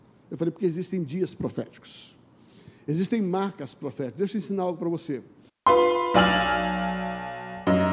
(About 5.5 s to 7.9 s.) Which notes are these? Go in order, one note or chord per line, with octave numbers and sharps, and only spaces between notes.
F4 B4 C6
B1 D5 G#5 F6 F#7
F#2 D#5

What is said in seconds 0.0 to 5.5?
Eu falei, porque existem dias proféticos. Existem marcas proféticas. Deixa eu ensinar algo para você.